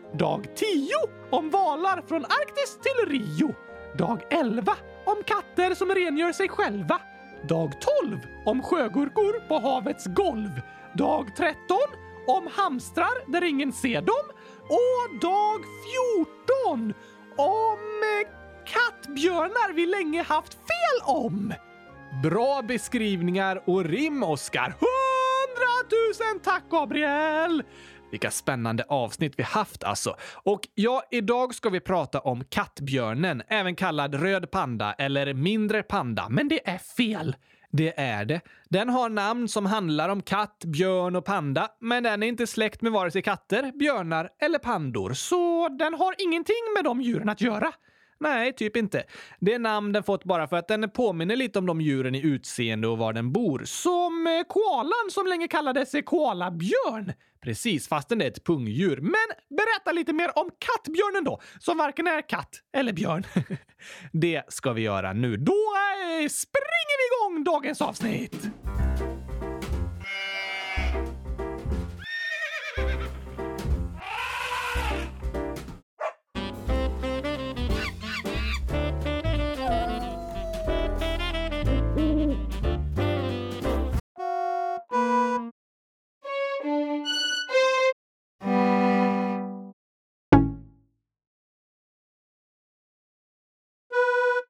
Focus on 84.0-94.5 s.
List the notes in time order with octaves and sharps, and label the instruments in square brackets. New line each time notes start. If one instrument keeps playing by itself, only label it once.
[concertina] F#4 [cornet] F5
[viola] A#3 [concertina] B4 [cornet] B5
[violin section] C#5
D4
F#6
C5
[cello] G3 B3
[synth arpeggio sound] G#1 A2 C#4
[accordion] B4